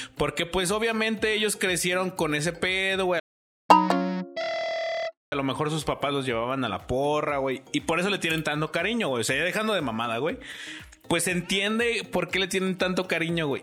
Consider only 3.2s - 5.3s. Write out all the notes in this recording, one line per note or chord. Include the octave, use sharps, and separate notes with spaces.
F#3 D#4 A#5 B5
C#4 F4
E5 F5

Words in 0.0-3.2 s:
Porque, pues, obviamente ellos crecieron con ese pedo, güey.